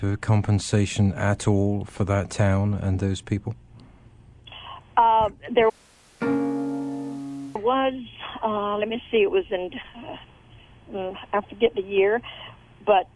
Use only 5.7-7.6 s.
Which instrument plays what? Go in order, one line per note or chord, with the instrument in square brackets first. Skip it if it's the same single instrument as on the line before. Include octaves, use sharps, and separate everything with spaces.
[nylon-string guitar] C#3 C#4 [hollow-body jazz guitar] A#3 D4 A#4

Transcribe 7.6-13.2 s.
was. Uh, let me see. It was in. Uh, I forget the year, but